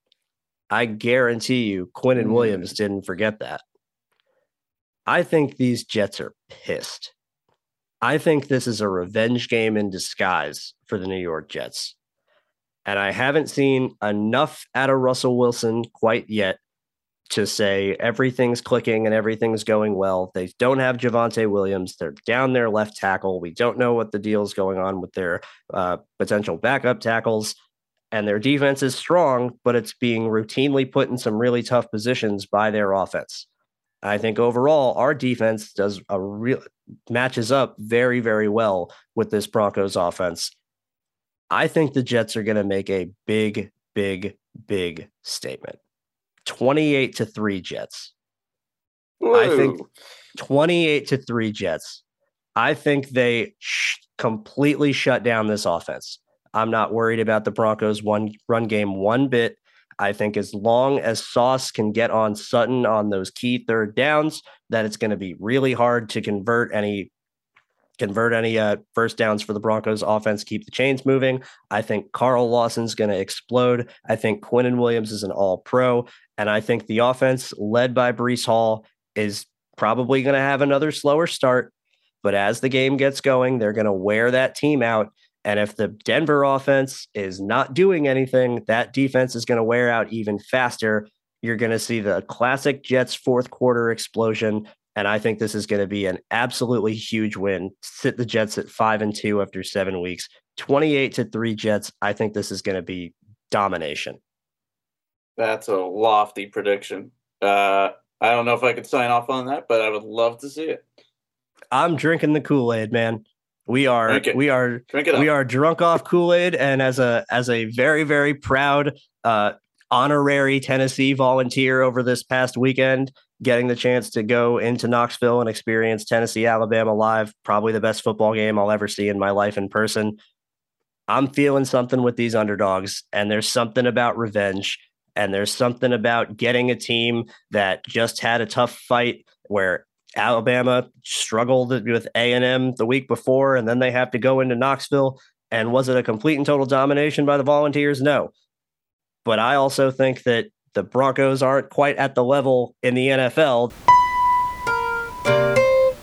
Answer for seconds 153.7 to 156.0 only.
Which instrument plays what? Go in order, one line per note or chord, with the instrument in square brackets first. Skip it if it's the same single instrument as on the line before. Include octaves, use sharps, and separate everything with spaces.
[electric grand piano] B5
[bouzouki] A#4
C3 A#3 D5
C5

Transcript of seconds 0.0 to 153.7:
I guarantee you, Quinnen mm. Williams didn't forget that. I think these Jets are pissed. I think this is a revenge game in disguise for the New York Jets. And I haven't seen enough out of Russell Wilson quite yet to say everything's clicking and everything's going well. They don't have Javonte Williams. They're down their left tackle. We don't know what the deal is going on with their uh, potential backup tackles. And their defense is strong, but it's being routinely put in some really tough positions by their offense. I think overall, our defense does a real matches up very, very well with this Broncos offense. I think the Jets are going to make a big, big, big statement. 28 to 3 Jets. Whoa. I think 28 to 3 Jets. I think they sh- completely shut down this offense. I'm not worried about the Broncos one run game one bit. I think as long as Sauce can get on Sutton on those key third downs, that it's going to be really hard to convert any convert any uh, first downs for the Broncos offense, keep the chains moving. I think Carl Lawson's going to explode. I think Quinnen Williams is an all pro. And I think the offense led by Breece Hall is probably going to have another slower start. But as the game gets going, they're going to wear that team out. And if the Denver offense is not doing anything, that defense is going to wear out even faster. You're going to see the classic Jets fourth quarter explosion and I think this is going to be an absolutely huge win. Sit the Jets at five and two after seven weeks, 28 to three Jets. I think this is going to be domination. That's a lofty prediction. Uh, I don't know if I could sign off on that, but I would love to see it. I'm drinking the Kool Aid, man. We are we are we are drunk off Kool-Aid and as a as a very very proud uh honorary Tennessee volunteer over this past weekend, getting the chance to go into Knoxville and experience Tennessee Alabama live, probably the best football game I'll ever see in my life in person. I'm feeling something with these underdogs and there's something about revenge and there's something about getting a team that just had a tough fight where Alabama struggled with A&M the week before, and then they have to go into Knoxville. And was it a complete and total domination by the Volunteers? No. But I also think that the Broncos aren't quite at the level in the NFL